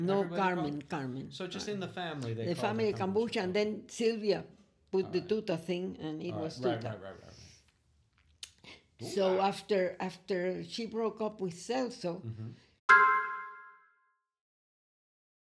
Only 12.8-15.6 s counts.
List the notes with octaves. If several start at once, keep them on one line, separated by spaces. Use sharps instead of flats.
C6 E6 F6 G6 G#6 C7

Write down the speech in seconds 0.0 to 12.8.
no, everybody call- Carmen, Carmen. So just in the family, they the called her family Cambucha, and then Sylvia put the tuta thing, and it All was right, tuta. right, right, right, right, right. So after after she broke up with Celso, Mm-hmm.